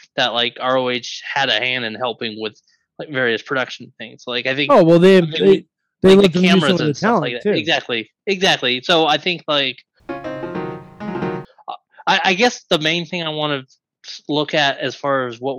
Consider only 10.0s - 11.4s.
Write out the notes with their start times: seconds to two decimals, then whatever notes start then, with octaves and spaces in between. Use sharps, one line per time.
10.09 C#4 F4
10.24 C4 D#4
10.43 F3
10.55 D#3 F#3
11.00 G#3
11.08 F#3
11.15 F3
11.22 D#3 F#3